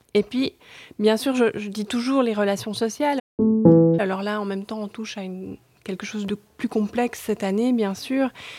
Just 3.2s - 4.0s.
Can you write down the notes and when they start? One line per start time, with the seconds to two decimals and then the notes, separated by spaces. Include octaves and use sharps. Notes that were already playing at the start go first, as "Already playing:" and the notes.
3.39 A3
3.65 E3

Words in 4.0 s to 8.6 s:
Alors là, en même temps, on touche à quelque chose de plus complexe cette année, bien sûr.